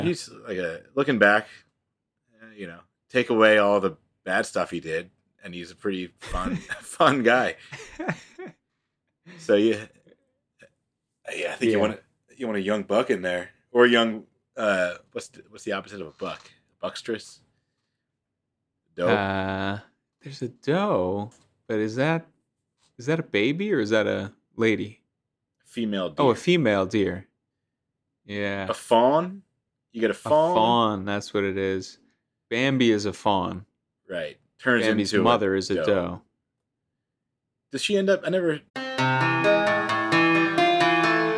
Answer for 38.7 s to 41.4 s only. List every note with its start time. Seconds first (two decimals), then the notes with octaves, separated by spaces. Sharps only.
38.76 C4
38.98 C3
39.21 E3
39.44 G#3
39.67 A2
39.89 A2
40.12 E3
40.35 G3
40.58 F4
40.80 E3
41.03 A3